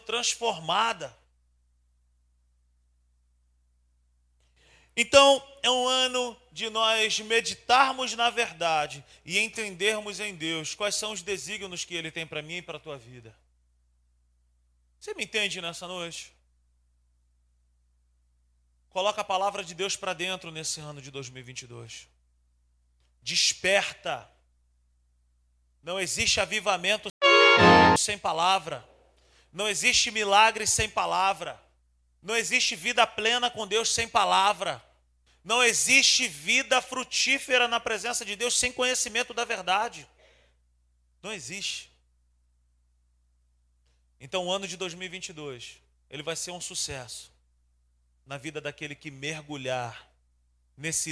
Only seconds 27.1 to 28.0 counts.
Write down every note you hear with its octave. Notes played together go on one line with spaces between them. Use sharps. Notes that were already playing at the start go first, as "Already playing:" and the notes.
F4 G#4 A#4 C#5
F2 G#2 F3 D#4 A5